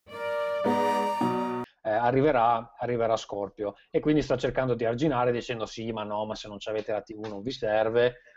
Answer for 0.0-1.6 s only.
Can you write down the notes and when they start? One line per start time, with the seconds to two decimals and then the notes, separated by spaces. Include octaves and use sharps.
0.11 A#4 D5
0.64 G#2 B3 A#5
1.21 B2 F#3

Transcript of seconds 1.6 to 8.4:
eh, arriverà, arriverà Scorpio e quindi sta cercando di arginare dicendo sì, ma no, ma se non avete la TV non vi serve,